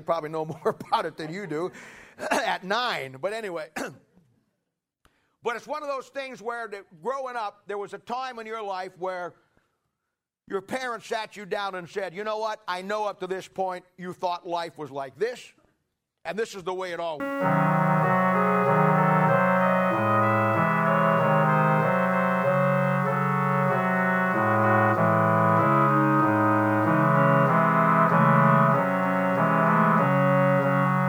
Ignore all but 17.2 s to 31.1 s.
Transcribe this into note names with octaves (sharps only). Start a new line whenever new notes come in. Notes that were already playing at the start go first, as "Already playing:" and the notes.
Already playing: C#4
C3 D#3 F#3
C3 F#3 F#4
G#4
C3 D#3 F#3
A4
C3 F#3 C5
D#5
A2 G#3
E5
C3 E3 G#3
C#5
C3 D#3 G#3
C5
C3 F#3
C5
C#3 F#3
C#3 F#3 A4
C3 F#3 F#4
A2 G#3
F#4
A2 E3 G#3
C#3 G#3 E4
D#4
A2 G#3
C#3 E3 G#3
C#4
C3 E3 G#3 C4
C#3 E3 G#3 A3
C3 F#3 C#4
C#4
C3 E3 G#3
A3
C#3 F#3 C#4
C#3 F#3